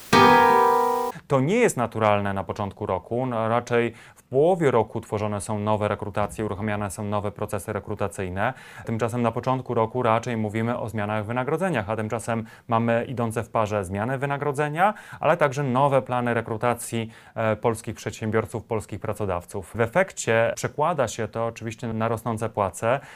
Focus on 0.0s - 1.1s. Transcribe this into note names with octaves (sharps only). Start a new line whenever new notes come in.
B3 G4 A#4 G#5